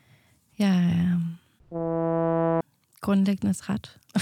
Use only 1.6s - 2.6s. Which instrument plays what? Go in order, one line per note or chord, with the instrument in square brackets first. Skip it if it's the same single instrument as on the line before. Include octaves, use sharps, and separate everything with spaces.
[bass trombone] E3